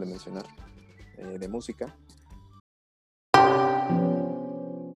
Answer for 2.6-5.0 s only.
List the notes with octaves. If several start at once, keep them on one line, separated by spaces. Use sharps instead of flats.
C3 C#4 D4 G4
F3 B3 C#4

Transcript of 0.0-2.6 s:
de mencionar, eh, de música,